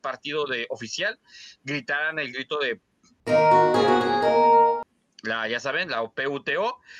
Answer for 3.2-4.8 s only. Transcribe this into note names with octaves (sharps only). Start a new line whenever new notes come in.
D#3 A#3 A#4
F#4
C#3 F3 A#3 G#4
F#4
G#4
D#3 A#3 A#4